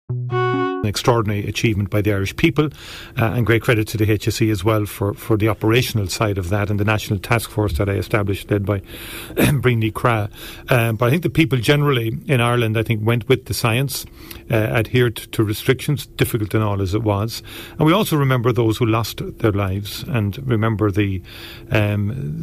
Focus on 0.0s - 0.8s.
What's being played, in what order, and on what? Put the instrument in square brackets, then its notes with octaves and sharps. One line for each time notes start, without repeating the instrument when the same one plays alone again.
[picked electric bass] B2
[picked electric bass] B2 [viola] F#4
[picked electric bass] C#4